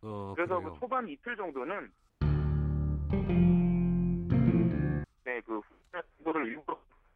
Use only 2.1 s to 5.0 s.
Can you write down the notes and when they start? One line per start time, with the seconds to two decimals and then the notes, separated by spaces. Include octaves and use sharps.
2.21 D1 G#1 D2
3.10 F1 G3
3.26 F1 F3
4.30 A1 C3 A#3
4.47 B2 E3 F3 A3
4.71 D2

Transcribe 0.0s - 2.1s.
어, 그래서 그래요. 그 초반 이틀 정도는